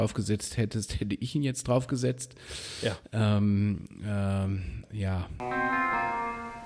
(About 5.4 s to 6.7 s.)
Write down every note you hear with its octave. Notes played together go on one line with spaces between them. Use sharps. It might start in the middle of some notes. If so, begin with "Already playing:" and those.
Already playing: B2
C4
F4
A#3